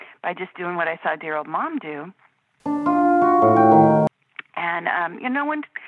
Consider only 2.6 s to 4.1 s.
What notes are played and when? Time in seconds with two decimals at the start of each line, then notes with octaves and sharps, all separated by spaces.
2.66 D4
2.86 F4
3.22 F#4
3.42 A2
3.56 G5
3.72 D#3